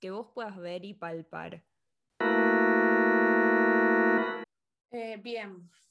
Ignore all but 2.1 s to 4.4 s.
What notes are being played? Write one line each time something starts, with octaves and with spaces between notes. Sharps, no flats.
A3 A#3 E4 F#4 A#4 B4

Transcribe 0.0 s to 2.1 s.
Que vos puedas ver y palpar.